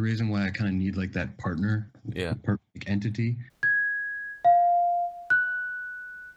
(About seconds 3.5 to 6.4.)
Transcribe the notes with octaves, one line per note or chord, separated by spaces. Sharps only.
G#6
F5
F#6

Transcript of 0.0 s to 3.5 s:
reason why I kind of need like that partner, Yeah. perfect entity